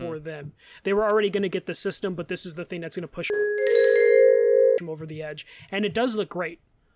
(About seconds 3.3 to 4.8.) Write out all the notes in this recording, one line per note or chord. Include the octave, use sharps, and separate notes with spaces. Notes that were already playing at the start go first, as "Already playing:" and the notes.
Already playing: G#4
C5
A#4
G#4
A#4
C5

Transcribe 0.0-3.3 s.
for them. They were already gonna get the system, but this is the thing that's gonna push